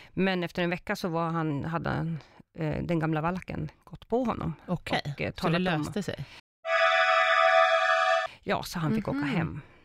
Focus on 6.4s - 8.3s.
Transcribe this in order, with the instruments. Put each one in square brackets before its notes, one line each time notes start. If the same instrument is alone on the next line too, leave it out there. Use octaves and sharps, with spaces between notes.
[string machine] E5 F#5 D6 D#6 G#6 A6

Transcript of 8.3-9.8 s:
Ja, så han fick Mhm. åka hem.